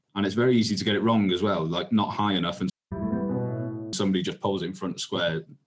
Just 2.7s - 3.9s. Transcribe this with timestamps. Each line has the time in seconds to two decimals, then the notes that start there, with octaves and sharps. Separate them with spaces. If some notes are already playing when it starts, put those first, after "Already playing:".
2.92 G3 E4
3.02 A3
3.10 G3 B3
3.29 B2
3.47 A2
3.66 A2